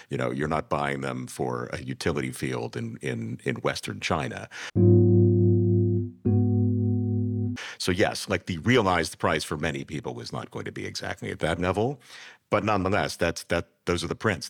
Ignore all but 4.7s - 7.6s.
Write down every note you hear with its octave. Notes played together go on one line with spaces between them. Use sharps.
G#2 F#3 B3 F4
G#2 G#3 B3 F#4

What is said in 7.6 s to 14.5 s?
So yes, like the realized price for many people is not going to be exactly at that level, but nonetheless, that's that. Those are the prints.